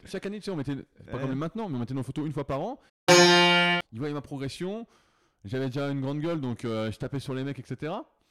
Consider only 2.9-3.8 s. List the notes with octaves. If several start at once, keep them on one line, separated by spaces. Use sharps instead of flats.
F3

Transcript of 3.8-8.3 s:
Ils voyaient ma progression. J'avais déjà une grande gueule, donc euh, je tapais sur les mecs, etc.